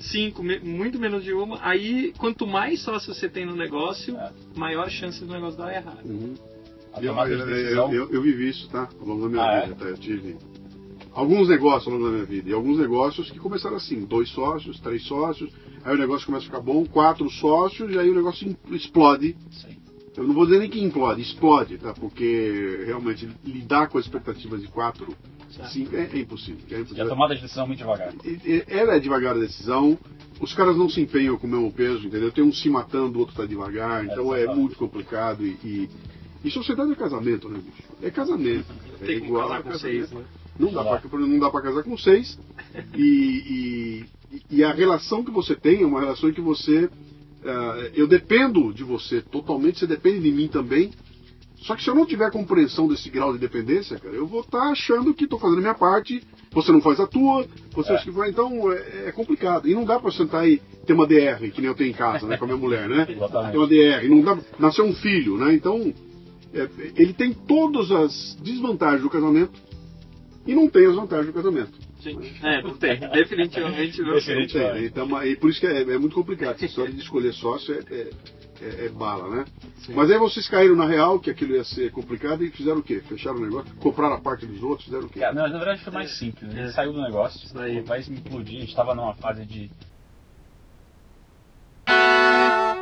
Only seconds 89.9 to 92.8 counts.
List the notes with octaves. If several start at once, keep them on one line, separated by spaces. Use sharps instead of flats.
A3 B3 F#4 E5 A5 F#6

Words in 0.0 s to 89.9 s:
cinco, me- muito menos de uma. Aí, quanto mais sócios você tem no negócio, É. maior chance do negócio dar errado. Uhum. A Eu, tomada de eu- decisão. eu- eu vivi isso, tá? Ao longo da minha Ah, vida. Tá? Eu tive alguns negócios ao longo da minha vida. E alguns negócios que começaram assim: dois sócios, três sócios. Aí o negócio começa a ficar bom, quatro sócios, e aí o negócio explode. Sim. Eu não vou dizer nem que implode, explode, tá? Porque realmente lidar com as expectativas de quatro, Certo. cinco é, é impossível. É E a impossível. tomada de decisão muito devagar. Ela é devagar a decisão, os caras não se empenham com o mesmo peso, entendeu? Tem um se matando, o outro tá devagar, então é, exatamente. muito complicado. E, e, e sociedade é casamento, né, bicho? É casamento. É Tem que igual casar com seis, né? Não dá, pra, não dá pra casar com seis. E, e, e a relação que você tem é uma relação em que você uh, eu dependo de você totalmente, você depende de mim também. Só que se eu não tiver compreensão desse grau de dependência, cara, eu vou estar tá achando que estou fazendo a minha parte, você não faz a tua, você é. acha que vai. Então é, é, complicado. E não dá para sentar e ter uma DR, que nem eu tenho em casa, né, com a minha mulher, né? Tem uma DR. Não dá, nasceu um filho, né? Então, é, ele tem todas as desvantagens do casamento e não tem as vantagens do casamento. Sim. É, não tem. Definitivamente não, Definitivamente. tem. Então, e por isso que é, é muito complicado. Essa história de escolher sócio é, é é, é bala, né? Sim. Mas aí vocês caíram na real que aquilo ia ser complicado e fizeram o quê? Fecharam o negócio? Compraram a parte dos outros? Fizeram o quê? É, não, na verdade foi mais simples. A gente é. saiu do negócio, o país implodir, a gente estava numa fase de